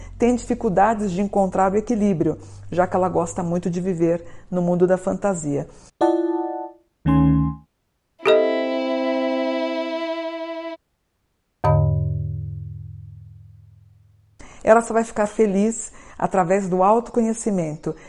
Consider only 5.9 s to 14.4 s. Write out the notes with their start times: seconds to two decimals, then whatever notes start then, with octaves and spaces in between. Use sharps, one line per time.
6.01 E4 F4 D5 D#5 F#5 A5
7.05 D2 D#3 A3 C#4 G#5 C6
8.26 C4 E4 G4 A4 D#5
11.64 E2 G#2 D3 D#5 B5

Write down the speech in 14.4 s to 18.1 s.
Ela só vai ficar feliz através do autoconhecimento.